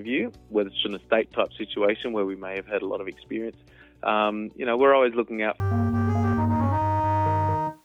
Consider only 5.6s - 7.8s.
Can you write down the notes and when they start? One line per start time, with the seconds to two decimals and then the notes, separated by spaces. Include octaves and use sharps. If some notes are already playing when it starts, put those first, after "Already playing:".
Already playing: G2 G4
5.71 A#3
5.93 G2 G4
6.08 G#4
6.15 A#3
6.23 G4
6.37 G2 D#4
6.48 D#4
6.59 G2 C#4
6.71 D#4
6.81 G2
7.03 G2
7.26 D#3
7.49 D#3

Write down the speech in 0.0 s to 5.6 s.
view, whether it's an estate type situation where we may have had a lot of experience. Um, you know, we're always looking out